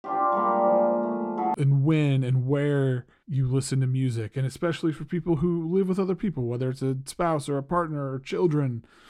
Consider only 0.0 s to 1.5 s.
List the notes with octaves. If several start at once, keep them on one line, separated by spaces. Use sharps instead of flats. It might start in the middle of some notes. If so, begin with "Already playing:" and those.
D4 F4 G4
G3 G#3 A#3
F3
A3
F#4 G#4 A4 B5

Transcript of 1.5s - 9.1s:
and when and where you listen to music, and especially for people who live with other people, whether it's a spouse or a partner or children,